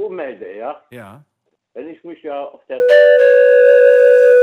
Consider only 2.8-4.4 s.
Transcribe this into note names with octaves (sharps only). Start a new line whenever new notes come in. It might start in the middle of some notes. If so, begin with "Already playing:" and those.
Already playing: B4
D5
C#5